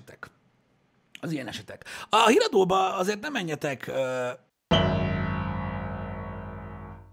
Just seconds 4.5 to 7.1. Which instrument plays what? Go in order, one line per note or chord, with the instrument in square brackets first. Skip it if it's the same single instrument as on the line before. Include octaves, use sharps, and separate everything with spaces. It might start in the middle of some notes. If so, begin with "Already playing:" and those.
[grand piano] G#1 F#2 E5 F#7 G7